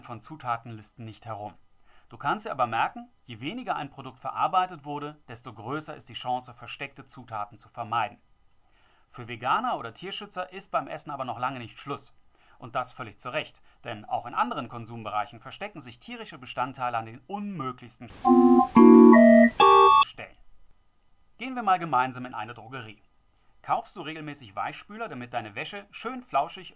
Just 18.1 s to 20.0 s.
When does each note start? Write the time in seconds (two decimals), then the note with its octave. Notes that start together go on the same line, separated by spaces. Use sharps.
18.26 B3 C4 F4
18.76 A#3 D4 E4 F#4
19.14 D#5 E5
19.60 G4 A#4 G#5 A5 C#6 D6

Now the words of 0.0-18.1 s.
von Zutatenlisten nicht herum. Du kannst dir aber merken, je weniger ein Produkt verarbeitet wurde, desto größer ist die Chance, versteckte Zutaten zu vermeiden. Für Veganer oder Tierschützer ist beim Essen aber noch lange nicht Schluss. Und das völlig zu Recht, denn auch in anderen Konsumbereichen verstecken sich tierische Bestandteile an den unmöglichsten